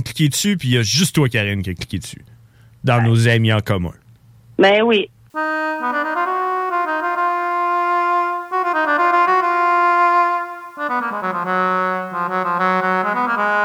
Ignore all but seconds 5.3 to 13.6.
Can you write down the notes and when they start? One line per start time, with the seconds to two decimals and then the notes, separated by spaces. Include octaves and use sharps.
5.35 D#4
5.82 B3
5.92 D4
6.04 D#4
6.15 F4
6.26 F#4
6.71 F4
6.86 D#4
7.02 F4
7.17 F4
8.52 F#4
8.64 F4
8.74 D#4
8.86 D4
8.98 F4
9.12 F4
9.27 F#4
9.42 F4
10.78 D4
10.89 B3
11.01 A#3
11.11 G#3
11.22 F#3
11.33 F3
11.45 F#3
12.13 F3
12.29 F#3
12.44 F3
12.59 F#3
12.82 F#3
13.04 G#3
13.15 B3
13.27 A#3
13.37 G#3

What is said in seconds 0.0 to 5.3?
cliqué dessus, puis il y a juste toi, Karine, qui a cliqué dessus. Dans nos amis en commun. Ben oui.